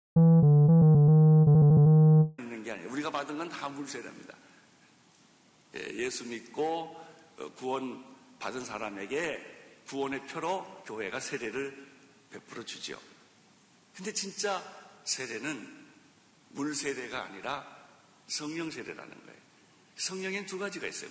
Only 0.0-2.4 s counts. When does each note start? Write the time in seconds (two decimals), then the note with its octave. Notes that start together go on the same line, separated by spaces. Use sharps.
0.16 E3
0.42 D3
0.68 E3
0.81 D#3
0.95 D3
1.08 D#3
1.47 D3
1.55 D#3
1.62 D3
1.70 D#3
1.77 D3
1.86 D#3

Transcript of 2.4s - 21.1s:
있는 게 아니에요. 우리가 받은 건다물 세례입니다. 예, 예수 믿고 어, 구원 받은 사람에게 구원의 표로 교회가 세례를 베풀어 주지요. 근데 진짜 세례는 물 세례가 아니라 성령 세례라는 거예요. 성령엔 두 가지가 있어요.